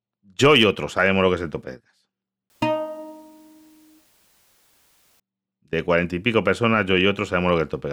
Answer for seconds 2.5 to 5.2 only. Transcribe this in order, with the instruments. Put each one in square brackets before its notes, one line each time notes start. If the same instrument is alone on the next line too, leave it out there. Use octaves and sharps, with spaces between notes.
[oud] D#4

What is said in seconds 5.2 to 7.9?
De cuarenta y pico personas, yo y otros sabemos lo que es el tope de